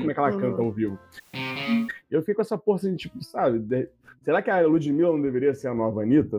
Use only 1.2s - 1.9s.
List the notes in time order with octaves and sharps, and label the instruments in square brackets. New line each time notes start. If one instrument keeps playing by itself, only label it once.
[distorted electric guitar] C3
C#3
[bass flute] A#3